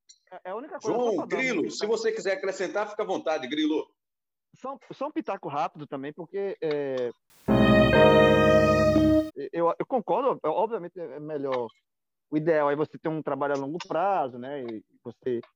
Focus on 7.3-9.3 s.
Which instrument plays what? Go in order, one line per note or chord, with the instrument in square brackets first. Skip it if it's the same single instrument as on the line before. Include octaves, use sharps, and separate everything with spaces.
[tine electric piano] B1 A2 C3 [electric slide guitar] G#3 [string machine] D#5
[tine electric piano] D2 G#2 [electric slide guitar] A#4 C5
[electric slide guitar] D#4 D#5